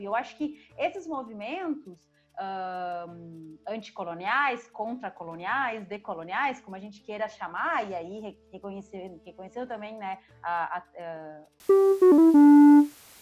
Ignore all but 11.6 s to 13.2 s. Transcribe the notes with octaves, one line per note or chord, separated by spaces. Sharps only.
G4
F#4
D4
E4
D4